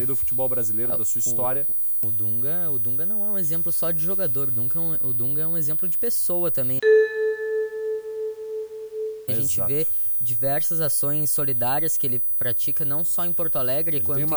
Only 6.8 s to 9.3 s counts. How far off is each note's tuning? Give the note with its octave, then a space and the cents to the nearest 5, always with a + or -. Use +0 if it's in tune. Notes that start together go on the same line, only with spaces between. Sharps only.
A4 -20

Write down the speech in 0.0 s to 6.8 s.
aí do futebol brasileiro, da sua história. O, o Dunga, o Dunga não é um exemplo só de jogador, o Dunga, é um- o Dunga é um exemplo de pessoa também.